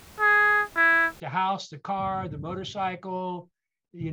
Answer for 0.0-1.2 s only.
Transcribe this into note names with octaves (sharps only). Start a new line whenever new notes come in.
G#4
E4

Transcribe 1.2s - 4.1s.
the house, the car, the motorcycle, you